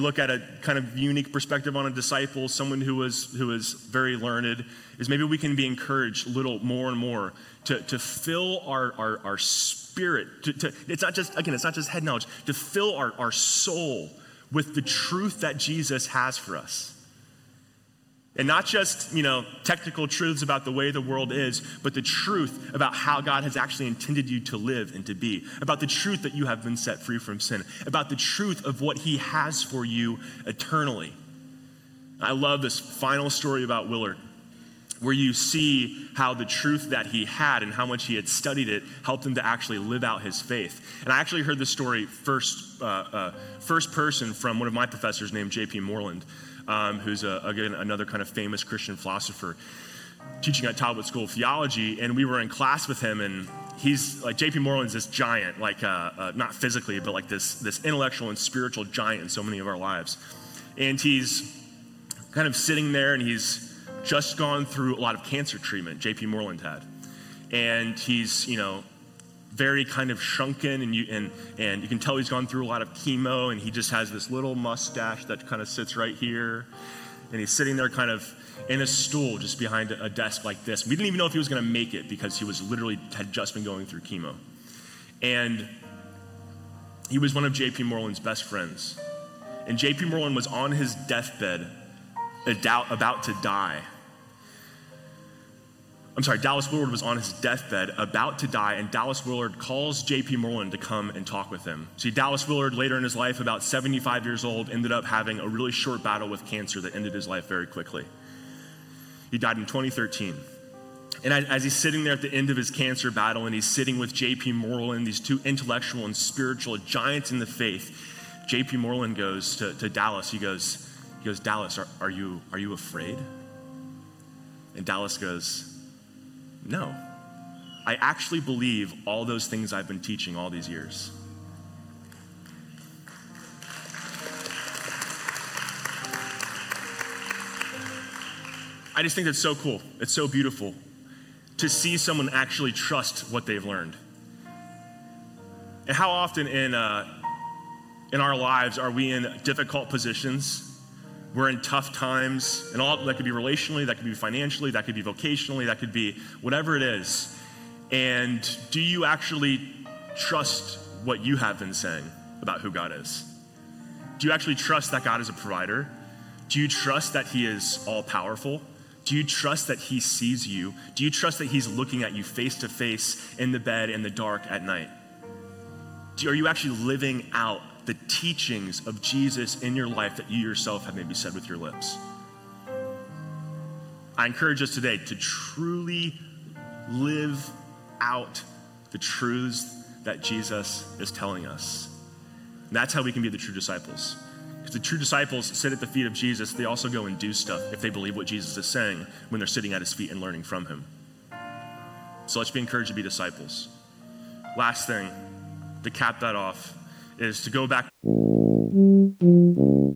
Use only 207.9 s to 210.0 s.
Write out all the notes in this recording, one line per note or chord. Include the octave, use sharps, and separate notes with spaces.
A1
G3
F3
C#2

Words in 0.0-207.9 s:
look at a kind of unique perspective on a disciple, someone who was, who is very learned, is maybe we can be encouraged a little more and more to, to fill our, our, our spirit. To, to, it's not just, again, it's not just head knowledge, to fill our, our soul with the truth that Jesus has for us. And not just, you know, technical truths about the way the world is, but the truth about how God has actually intended you to live and to be, about the truth that you have been set free from sin, about the truth of what He has for you eternally. I love this final story about Willard, where you see how the truth that he had and how much he had studied it helped him to actually live out his faith. And I actually heard this story first, uh, uh, first person from one of my professors named J.P. Moreland um, who's a, again another kind of famous Christian philosopher, teaching at Talbot School of Theology. And we were in class with him, and he's like J.P. Moreland's this giant, like uh, uh, not physically, but like this this intellectual and spiritual giant in so many of our lives. And he's kind of sitting there, and he's just gone through a lot of cancer treatment. J.P. Moreland had, and he's you know very kind of shrunken, and you, and, and you can tell he's gone through a lot of chemo, and he just has this little mustache that kind of sits right here. And he's sitting there kind of in a stool just behind a desk like this. We didn't even know if he was going to make it because he was literally had just been going through chemo. And he was one of J.P. Moreland's best friends. And J.P. Moreland was on his deathbed, about to die. I'm sorry, Dallas Willard was on his deathbed, about to die, and Dallas Willard calls J.P. Moreland to come and talk with him. See, Dallas Willard, later in his life, about 75 years old, ended up having a really short battle with cancer that ended his life very quickly. He died in 2013. And as he's sitting there at the end of his cancer battle, and he's sitting with J.P. Moreland, these two intellectual and spiritual giants in the faith, J.P. Moreland goes to, to Dallas. He goes, he goes, Dallas, are, are, you, are you afraid? And Dallas goes, no. I actually believe all those things I've been teaching all these years. I just think that's so cool. It's so beautiful to see someone actually trust what they've learned. And how often in, uh, in our lives are we in difficult positions we're in tough times, and all that could be relationally, that could be financially, that could be vocationally, that could be whatever it is. And do you actually trust what you have been saying about who God is? Do you actually trust that God is a provider? Do you trust that He is all powerful? Do you trust that He sees you? Do you trust that He's looking at you face to face in the bed in the dark at night? Do, are you actually living out the teachings of Jesus in your life that you yourself have maybe said with your lips. I encourage us today to truly live out the truths that Jesus is telling us. And that's how we can be the true disciples. Because the true disciples sit at the feet of Jesus, they also go and do stuff if they believe what Jesus is saying when they're sitting at his feet and learning from him. So let's be encouraged to be disciples. Last thing, to cap that off, is to go back